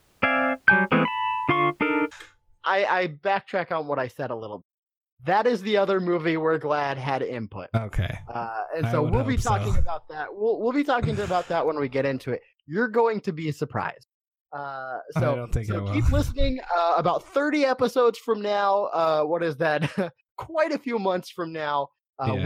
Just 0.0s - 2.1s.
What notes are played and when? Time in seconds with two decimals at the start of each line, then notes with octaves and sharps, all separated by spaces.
0.23 C4 D5 E5 F5 G#5
0.68 F#3 G3 G#5 G6
0.92 E3 G#3 A3 B3 C4
1.05 A5 B5
1.49 D3 F4 F5 C6 C#6
1.81 D4 D#4 A4 A#4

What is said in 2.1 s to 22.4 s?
I, I backtrack on what I said a little. bit. That is the other movie where GLAAD had input, Okay. uh, and so we'll be hope so. talking about that. We'll we'll be talking about that when we get into it. You're going to be surprised. Uh, I so don't think so keep listening. Uh, about 30 episodes from now, uh, what is that? Quite a few months from now, uh, Yeah.